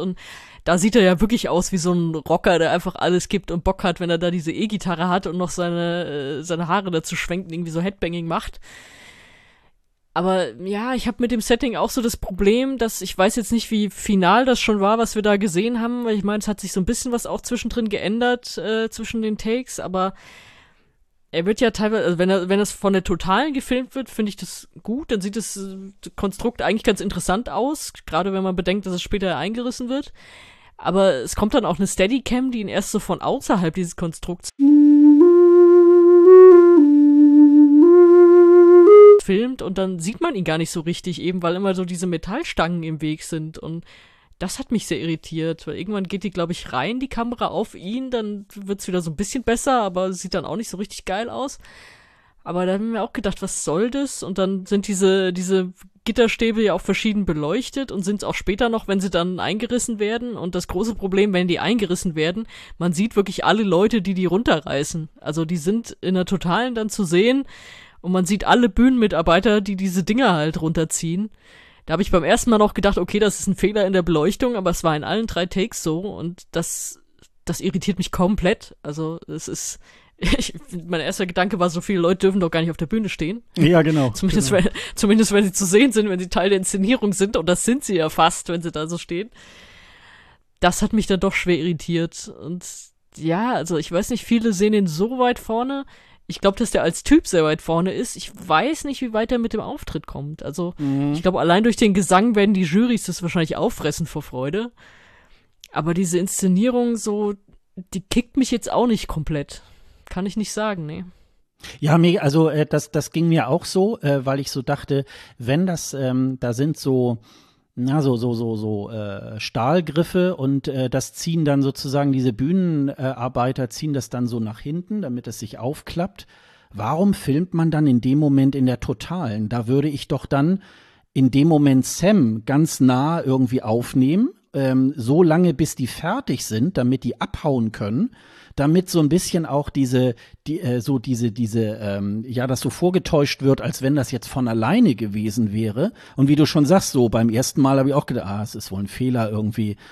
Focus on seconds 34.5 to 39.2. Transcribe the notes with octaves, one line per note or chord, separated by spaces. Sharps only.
C#4
D4
F4
F#4
F4
D4
F4
G#4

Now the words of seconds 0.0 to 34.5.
Und da sieht er ja wirklich aus wie so ein Rocker, der einfach alles gibt und Bock hat, wenn er da diese E-Gitarre hat und noch seine, äh, seine Haare dazu schwenkt und irgendwie so Headbanging macht. Aber ja, ich habe mit dem Setting auch so das Problem, dass ich weiß jetzt nicht, wie final das schon war, was wir da gesehen haben, weil ich meine, es hat sich so ein bisschen was auch zwischendrin geändert äh, zwischen den Takes, aber er wird ja teilweise, also wenn er, wenn das von der Totalen gefilmt wird, finde ich das gut, dann sieht das äh, Konstrukt eigentlich ganz interessant aus, gerade wenn man bedenkt, dass es später eingerissen wird. Aber es kommt dann auch eine Steadicam, die ihn erst so von außerhalb dieses Konstrukts